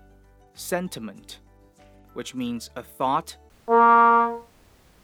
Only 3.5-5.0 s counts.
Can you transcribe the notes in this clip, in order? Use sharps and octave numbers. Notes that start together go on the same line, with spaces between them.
A#3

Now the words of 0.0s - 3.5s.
Sentiment, which means a thought,